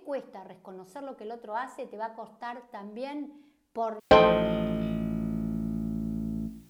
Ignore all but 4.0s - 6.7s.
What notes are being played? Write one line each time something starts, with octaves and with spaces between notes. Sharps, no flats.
A1 F3 A4 C5 D#5 G5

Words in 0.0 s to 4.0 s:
cuesta reconocer lo que el otro hace, te va a costar también por